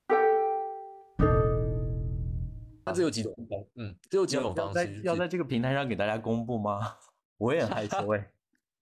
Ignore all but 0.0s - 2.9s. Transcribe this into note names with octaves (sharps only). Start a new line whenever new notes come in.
G4 A4 G5
E1 A1 D4 D#4 A4